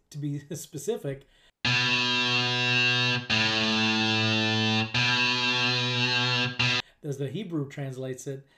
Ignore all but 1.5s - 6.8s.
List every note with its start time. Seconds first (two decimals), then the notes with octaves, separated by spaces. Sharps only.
1.65 B2
3.30 A2
4.95 B2
6.60 B2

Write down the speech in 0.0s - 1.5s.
to be specific,